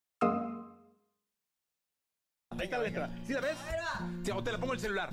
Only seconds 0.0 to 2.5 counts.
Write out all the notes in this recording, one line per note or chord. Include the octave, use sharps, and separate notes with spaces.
F#2 G#3 A#3 C6 D#6 E6